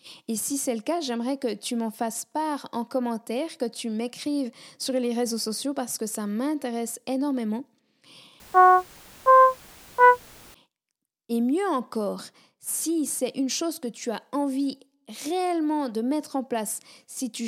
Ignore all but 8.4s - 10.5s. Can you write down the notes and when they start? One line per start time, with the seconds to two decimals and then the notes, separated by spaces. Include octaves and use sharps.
8.55 F#4
9.27 C5
9.99 B4